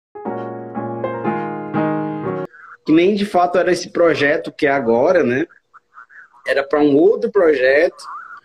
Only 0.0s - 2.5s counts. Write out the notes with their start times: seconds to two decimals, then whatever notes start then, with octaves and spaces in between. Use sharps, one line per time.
0.15 G#4
0.25 A#2 G#3 C#4 F#4 A#4
0.75 A#2 G#3 C#4
1.04 C5
1.14 A#4
1.24 D#3 G#3 D#4 F4 G#4
1.74 D#3 G#3 D#4
2.23 D#3 F#3 C#4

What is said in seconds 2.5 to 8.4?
que nem de fato era esse projeto que é agora, né? Era para um outro projeto,